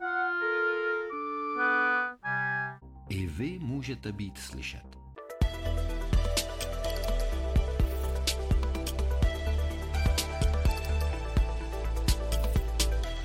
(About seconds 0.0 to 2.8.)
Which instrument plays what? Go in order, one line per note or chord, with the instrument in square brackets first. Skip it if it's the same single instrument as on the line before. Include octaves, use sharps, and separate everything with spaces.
[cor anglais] F4 [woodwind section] F#5
[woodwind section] A4 A#4
D4 A4 D6
[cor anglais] B3
[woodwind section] C3 G3 [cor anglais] G#5